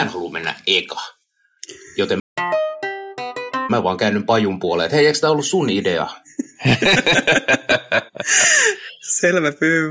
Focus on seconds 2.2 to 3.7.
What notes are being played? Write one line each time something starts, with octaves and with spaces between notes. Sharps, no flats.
F3
D#5
G4
B3
B4
C4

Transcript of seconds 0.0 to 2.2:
en halua mennä eka. Joten